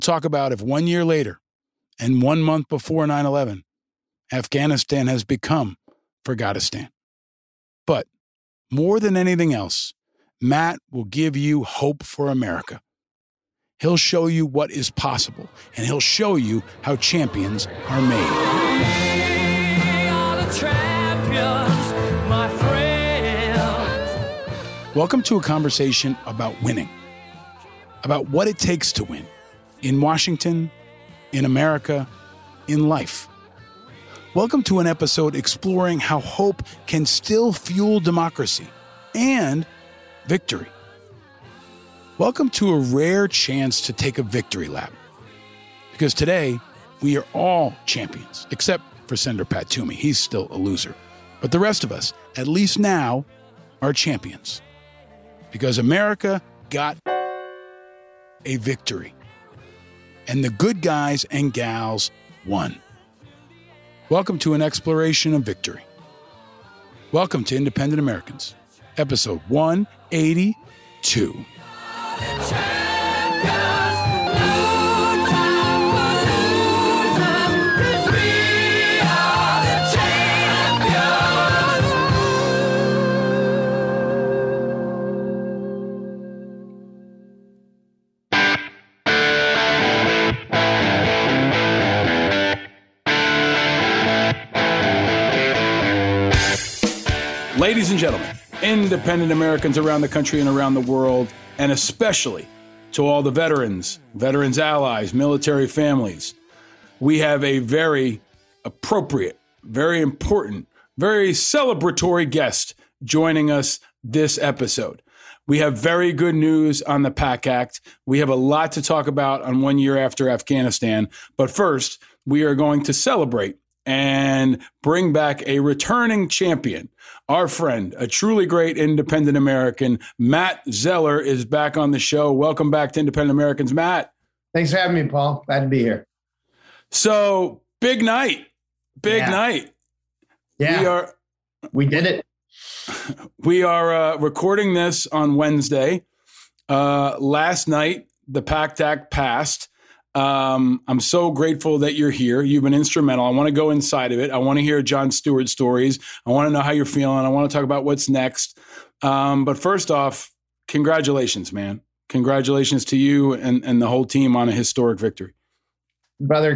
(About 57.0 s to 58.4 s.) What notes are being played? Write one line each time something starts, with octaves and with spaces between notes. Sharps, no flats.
F#4 C5 D5 F#5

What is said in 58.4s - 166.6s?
a victory. And the good guys and gals won. Welcome to an exploration of victory. Welcome to Independent Americans, episode 182. Ladies and gentlemen, independent Americans around the country and around the world, and especially to all the veterans, veterans' allies, military families, we have a very appropriate, very important, very celebratory guest joining us this episode. We have very good news on the PACT Act. We have a lot to talk about on one year after Afghanistan. But first, we are going to celebrate and bring back a returning champion. Our friend, a truly great independent American, Matt Zeller, is back on the show. Welcome back to Independent Americans, Matt. Thanks for having me, Paul. Glad to be here. So, big night. Big Yeah. night. Yeah, We are we did it. we are uh, recording this on Wednesday. Uh, last night, the PACT Act passed. Um, I'm so grateful that you're here. You've been instrumental. I want to go inside of it. I want to hear Jon Stewart stories. I want to know how you're feeling. I want to talk about what's next. Um, but first off, congratulations, man. Congratulations to you and, and the whole team on a historic victory. Brother,